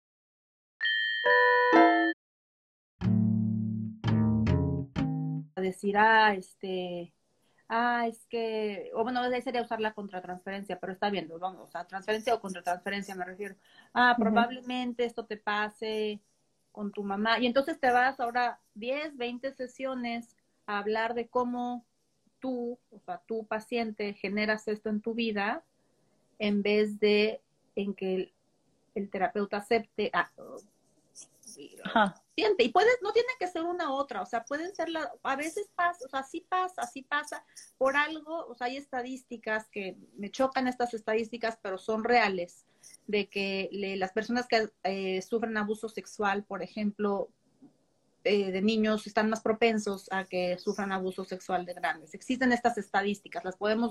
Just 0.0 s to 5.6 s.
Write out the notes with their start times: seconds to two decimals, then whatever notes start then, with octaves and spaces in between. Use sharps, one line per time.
0.81 A6 A#6 G7
1.26 B4 D5 A6 A#6
1.73 E4 A4 C#5 F5
3.01 A2 F#3
4.04 D#2 A2
4.47 F2 C#3
4.96 D#3 C4